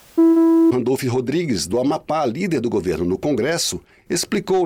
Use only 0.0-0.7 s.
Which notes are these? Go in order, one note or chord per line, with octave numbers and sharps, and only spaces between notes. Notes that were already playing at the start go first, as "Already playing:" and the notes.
E4
E4